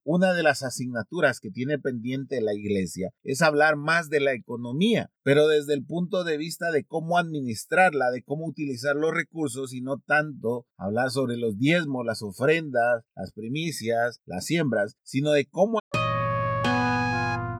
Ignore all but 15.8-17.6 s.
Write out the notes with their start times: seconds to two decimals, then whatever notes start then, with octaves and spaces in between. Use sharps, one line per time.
15.94 G1 A#2 E3 C#5 D#5
16.64 B3 G#5
17.12 F4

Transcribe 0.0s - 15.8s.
Una de las asignaturas que tiene pendiente la iglesia es hablar más de la economía, pero desde el punto de vista de cómo administrarla, de cómo utilizar los recursos y no tanto hablar sobre los diezmos, las ofrendas, las primicias, las siembras, sino de cómo